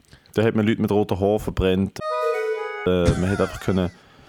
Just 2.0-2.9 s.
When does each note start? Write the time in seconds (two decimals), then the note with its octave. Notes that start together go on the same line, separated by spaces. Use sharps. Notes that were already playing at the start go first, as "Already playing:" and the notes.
Already playing: D#5
2.11 B4
2.22 A#4
2.34 A4 F#5
2.56 G#4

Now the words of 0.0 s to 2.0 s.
Da hat man Leute mit roten Haaren verbrennt.